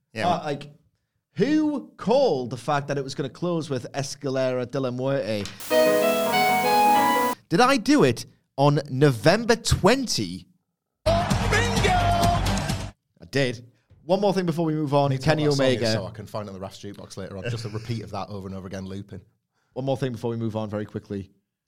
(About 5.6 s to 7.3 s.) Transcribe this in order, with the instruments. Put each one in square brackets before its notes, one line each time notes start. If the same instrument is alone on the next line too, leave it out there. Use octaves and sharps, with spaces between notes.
[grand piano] B3 D#4 [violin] D#5
[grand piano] G#3 B3
[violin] E5
[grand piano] A#3
[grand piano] G#3 [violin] F#5
[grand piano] A#3
[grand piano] G#3 B3 [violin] G#5
[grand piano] D#4
[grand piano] A#3 C#4 [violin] B5
[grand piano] B3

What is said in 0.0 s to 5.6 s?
Yeah, Uh, like, who called the fact that it was going to close with Escalera de la Muerte?